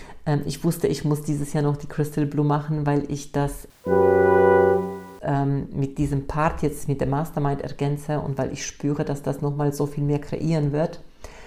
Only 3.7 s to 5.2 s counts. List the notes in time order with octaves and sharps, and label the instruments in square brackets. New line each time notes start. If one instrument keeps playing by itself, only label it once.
[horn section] F#2 G4 B4